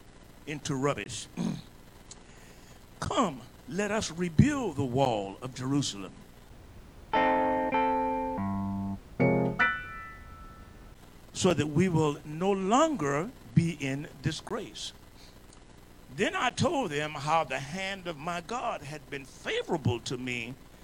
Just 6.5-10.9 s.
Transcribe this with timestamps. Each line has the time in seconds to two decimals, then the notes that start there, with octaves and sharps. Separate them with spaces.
7.13 C4 D#4 A4
7.72 C4 A4
8.38 G2
9.19 C3 F3 G#3 A#4 C#5 C#7
9.59 E6 F#6 A6 B6 D7